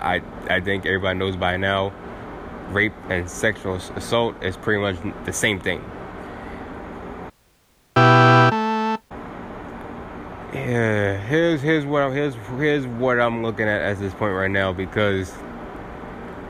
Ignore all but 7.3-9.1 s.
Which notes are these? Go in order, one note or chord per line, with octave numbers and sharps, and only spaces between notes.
B2 E4 G4
A3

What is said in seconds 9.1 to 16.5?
yeah, here's here's what I'm here's here's what I'm looking at at this point right now because